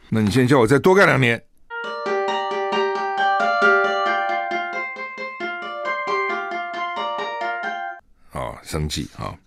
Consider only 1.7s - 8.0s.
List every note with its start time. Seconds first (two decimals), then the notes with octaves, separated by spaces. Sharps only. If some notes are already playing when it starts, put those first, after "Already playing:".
Already playing: A#4
1.84 D5
2.06 G4
2.28 D5 A#5
2.51 G4
2.72 G4 A#5
2.95 G4
3.17 D5 G5
3.40 D5 F5
3.62 G4 F5
3.84 D5
4.06 F4 G5
4.29 F4
4.51 F4
4.73 C5
4.96 C5
5.18 C5
5.40 F4
5.62 D5
5.85 C5 C6
6.07 G4 C6
6.29 F4 D6
6.51 F4
6.73 F4 C6
6.96 D5 A#5
7.18 A#4 A#5
7.41 F4
7.63 F4 G5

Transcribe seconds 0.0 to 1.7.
那你现在叫我再多干两年，